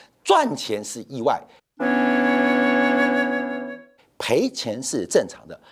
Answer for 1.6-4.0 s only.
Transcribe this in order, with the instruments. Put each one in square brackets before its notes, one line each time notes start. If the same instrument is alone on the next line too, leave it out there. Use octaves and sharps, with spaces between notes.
[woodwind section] E3 B3 C#4 D4 C#5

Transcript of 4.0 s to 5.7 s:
赔钱是正常的。